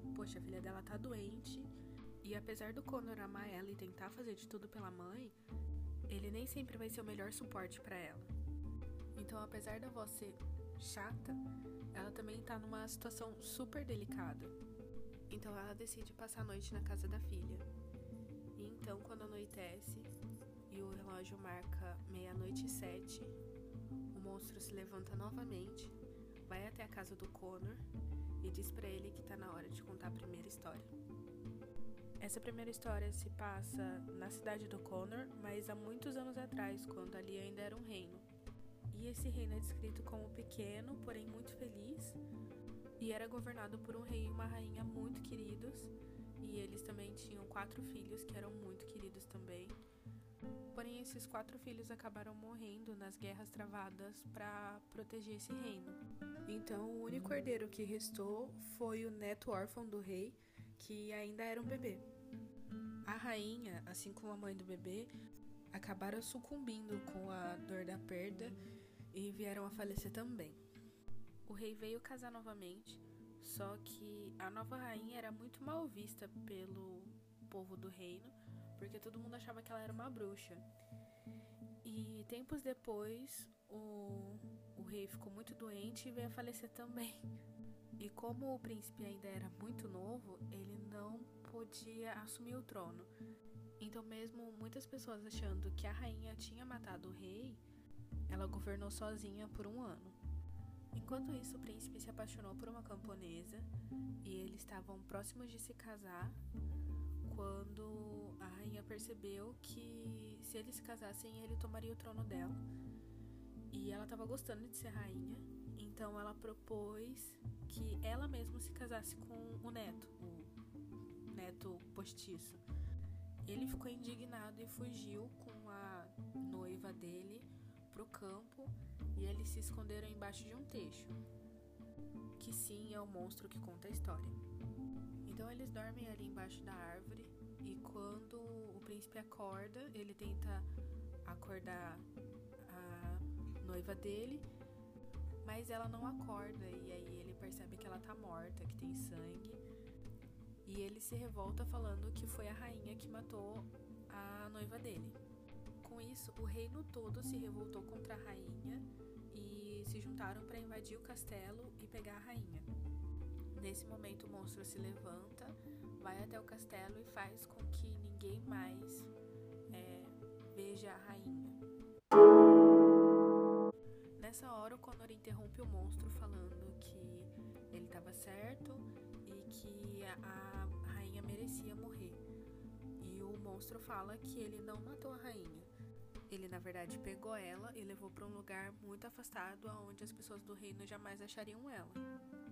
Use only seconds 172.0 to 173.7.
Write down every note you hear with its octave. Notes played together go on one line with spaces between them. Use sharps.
E3 G#3 A3 D4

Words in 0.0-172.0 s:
Poxa, a filha dela tá doente e apesar do Connor amar ela e tentar fazer de tudo pela mãe, ele nem sempre vai ser o melhor suporte para ela. Então, apesar da voz ser chata, ela também tá numa situação super delicada. Então, ela decide passar a noite na casa da filha. E então, quando anoitece e o relógio marca meia-noite e sete, o monstro se levanta novamente, vai até a casa do Connor e diz para ele que tá na hora de contar a primeira história. Essa primeira história se passa na cidade do Connor, mas há muitos anos atrás, quando ali ainda era um reino. E esse reino é descrito como pequeno, porém muito feliz, e era governado por um rei e uma rainha muito queridos, e eles também tinham quatro filhos que eram muito queridos também. Porém, esses quatro filhos acabaram morrendo nas guerras travadas para proteger esse reino. Então, o único herdeiro que restou foi o neto órfão do rei, que ainda era um bebê. A rainha, assim como a mãe do bebê, acabaram sucumbindo com a dor da perda e vieram a falecer também. O rei veio casar novamente, só que a nova rainha era muito mal vista pelo povo do reino, porque todo mundo achava que ela era uma bruxa. E tempos depois, o, o rei ficou muito doente e veio a falecer também. E como o príncipe ainda era muito novo, ele não podia assumir o trono. Então, mesmo muitas pessoas achando que a rainha tinha matado o rei, ela governou sozinha por um ano. Enquanto isso, o príncipe se apaixonou por uma camponesa e eles estavam próximos de se casar quando a rainha percebeu que se eles se casassem, ele tomaria o trono dela. E ela estava gostando de ser rainha, então ela propôs que ela mesma se casasse com o neto, neto postiço. Ele ficou indignado e fugiu com a noiva dele pro campo e eles se esconderam embaixo de um techo. Que sim é o monstro que conta a história. Então eles dormem ali embaixo da árvore e quando o príncipe acorda, ele tenta acordar a noiva dele, mas ela não acorda e aí ele percebe que ela tá morta, que tem sangue. E ele se revolta falando que foi a rainha que matou a noiva dele. Com isso, o reino todo se revoltou contra a rainha e se juntaram para invadir o castelo e pegar a rainha. Nesse momento, o monstro se levanta, vai até o castelo e faz com que ninguém mais é, veja a rainha.